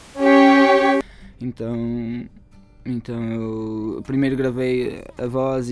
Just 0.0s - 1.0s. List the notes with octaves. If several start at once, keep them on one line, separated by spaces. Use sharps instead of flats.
C#4 G4 C#5